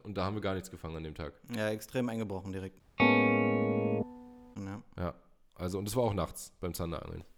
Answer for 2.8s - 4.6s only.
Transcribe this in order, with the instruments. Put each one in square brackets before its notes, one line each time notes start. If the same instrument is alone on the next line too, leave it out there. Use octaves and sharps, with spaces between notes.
[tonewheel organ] A2 G#3 A#3 [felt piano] B3 A5 [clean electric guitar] C#4